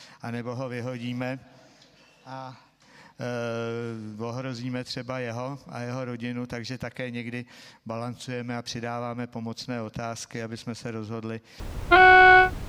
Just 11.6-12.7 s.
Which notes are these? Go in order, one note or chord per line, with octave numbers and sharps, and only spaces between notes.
F4
F#4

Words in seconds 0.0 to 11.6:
anebo ho vyhodíme a e, ohrozíme třeba jeho a jeho rodinu, takže také někdy balancujeme a přidáváme pomocné otázky, aby jsme se rozhodli,